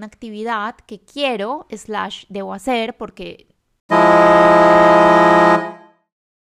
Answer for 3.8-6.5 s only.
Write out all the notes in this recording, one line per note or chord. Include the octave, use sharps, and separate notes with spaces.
F3 G#3 E4 D#5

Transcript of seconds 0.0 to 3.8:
actividad que quiero, slash, debo hacer porque